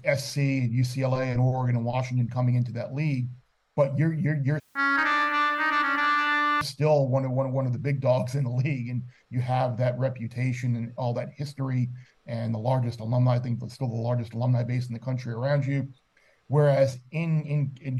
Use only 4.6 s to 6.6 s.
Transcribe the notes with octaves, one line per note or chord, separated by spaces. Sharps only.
C#4
D#4
D4
D4
D#4
D4
C#4
D4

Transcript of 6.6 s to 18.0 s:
still one of one of one of the big dogs in the league, and you have that reputation and all that history and the largest alumni. I think still the largest alumni base in the country around you. Whereas in in in